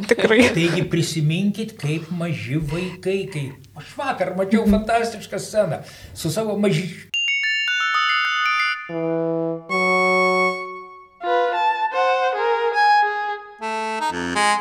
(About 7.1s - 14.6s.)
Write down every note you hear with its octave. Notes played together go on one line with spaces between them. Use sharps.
F7
C#7
A6
F#6
E6
D#6
C7
F#6
D7
C7
E3
F#3 C#6
F4 B4
A5
C5 F#5
G#4 A#4
G#5
G#4
A3
D#4
F2
G#3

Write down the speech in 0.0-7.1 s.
tikrai. Taigi prisiminkit, kaip maži vaikai, kai aš vakar mačiau fantastišką sceną, su savo mažyčiu